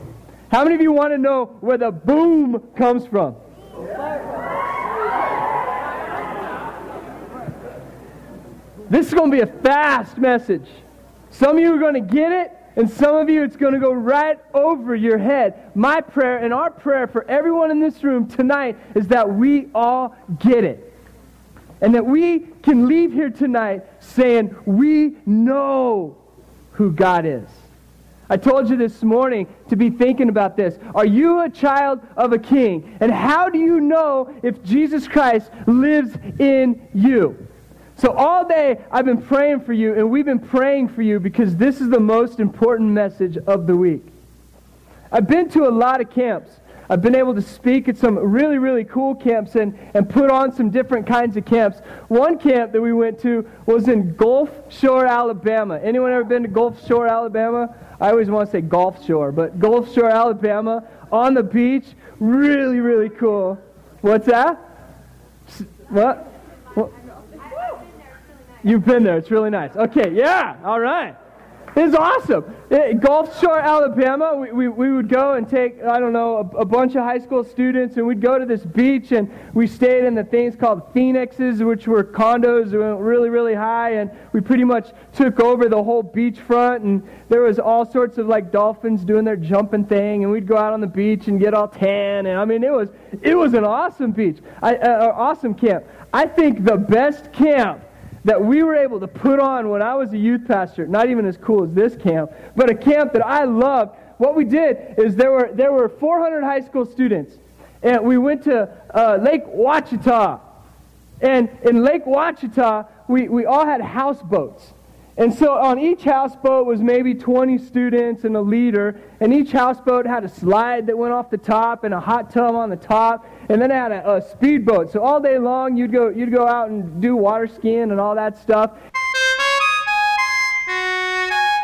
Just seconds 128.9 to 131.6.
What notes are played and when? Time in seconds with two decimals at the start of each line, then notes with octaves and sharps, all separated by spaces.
128.95 C6
129.14 C5
129.39 C#5
129.60 D#6
129.87 G#5
130.18 C6
130.68 F#4
131.30 G#5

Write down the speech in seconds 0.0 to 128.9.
How many of you want to know where the boom comes from? This is going to be a fast message. Some of you are going to get it, and some of you it's going to go right over your head. My prayer and our prayer for everyone in this room tonight is that we all get it. And that we can leave here tonight saying, We know who God is. I told you this morning to be thinking about this. Are you a child of a king? And how do you know if Jesus Christ lives in you? So, all day I've been praying for you, and we've been praying for you because this is the most important message of the week. I've been to a lot of camps. I've been able to speak at some really, really cool camps and, and put on some different kinds of camps. One camp that we went to was in Gulf Shore, Alabama. Anyone ever been to Gulf Shore, Alabama? I always want to say Gulf Shore, but Gulf Shore, Alabama, on the beach. Really, really cool. What's that? What? what? You've been there. It's really nice. Okay, yeah, all right. It's awesome. Eh, Gulf Shore, Alabama, we, we, we would go and take, I don't know, a, a bunch of high school students, and we'd go to this beach, and we stayed in the things called Phoenixes, which were condos that went really, really high, and we pretty much took over the whole beachfront, and there was all sorts of like dolphins doing their jumping thing, and we'd go out on the beach and get all tan, and I mean, it was, it was an awesome beach, I, uh, awesome camp. I think the best camp that we were able to put on when I was a youth pastor, not even as cool as this camp, but a camp that I loved. What we did is there were, there were 400 high school students, and we went to uh, Lake Ouachita. And in Lake Ouachita, we, we all had houseboats. And so on each houseboat was maybe 20 students and a leader, and each houseboat had a slide that went off the top and a hot tub on the top, and then it had a, a speedboat. So all day long you'd go you'd go out and do water skiing and all that stuff.